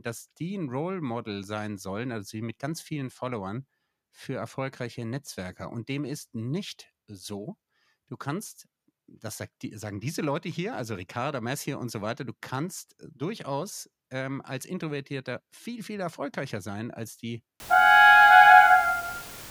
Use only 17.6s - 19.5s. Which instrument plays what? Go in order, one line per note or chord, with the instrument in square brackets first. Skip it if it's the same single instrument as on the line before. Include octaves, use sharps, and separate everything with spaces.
[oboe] F5 [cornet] F#5 [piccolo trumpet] G#5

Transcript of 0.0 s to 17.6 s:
dass die ein Role Model sein sollen, also mit ganz vielen Followern für erfolgreiche Netzwerker. Und dem ist nicht so. Du kannst, das sagt, sagen diese Leute hier, also Ricardo, Messier und so weiter, du kannst durchaus ähm, als Introvertierter viel, viel erfolgreicher sein als die